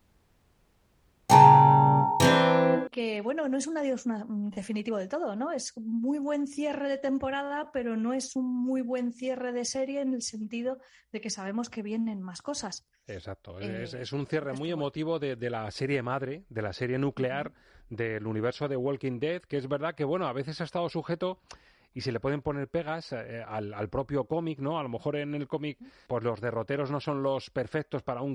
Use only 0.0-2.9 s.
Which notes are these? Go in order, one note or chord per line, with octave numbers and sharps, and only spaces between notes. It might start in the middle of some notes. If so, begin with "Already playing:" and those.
A#2 C#3 G3 G5 A5 A#5
E3 C4 D4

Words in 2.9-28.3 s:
que, bueno, no es un adiós una- un definitivo de todo, ¿no? Es muy buen cierre de temporada, pero no es un muy buen cierre de serie en el sentido de que sabemos que vienen más cosas. Exacto, Eh, es, es un cierre muy emotivo de, de la serie madre, de la serie nuclear del universo de Walking Dead, que es verdad que, bueno, a veces ha estado sujeto y se le pueden poner pegas eh, al, al propio cómic, ¿no? A lo mejor en el cómic, pues los derroteros no son los perfectos para un